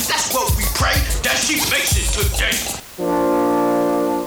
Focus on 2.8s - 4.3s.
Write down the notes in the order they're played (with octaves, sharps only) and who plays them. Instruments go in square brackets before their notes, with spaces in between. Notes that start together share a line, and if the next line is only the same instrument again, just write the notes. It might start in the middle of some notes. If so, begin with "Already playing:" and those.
[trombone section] F3 A#3 D4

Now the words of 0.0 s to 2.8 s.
That's what we pray that she makes it today.